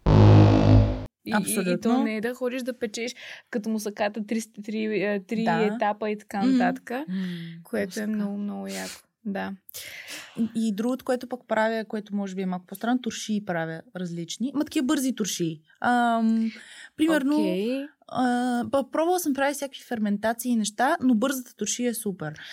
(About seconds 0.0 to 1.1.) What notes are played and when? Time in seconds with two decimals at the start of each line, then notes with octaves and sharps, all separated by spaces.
0.06 G#1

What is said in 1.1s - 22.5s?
И, и, и то Абсолютно. не е да ходиш да печеш като мусаката три Да. етапа и така нататък, М, което е така. много, много яко. Да. И другото, което пък правя, което може би е малко по-странно, турши правя различни. Ма такива бързи турши. Ам, примерно, Okay. а, пробвала съм правя всякакви ферментации и неща, но бързата турши е супер.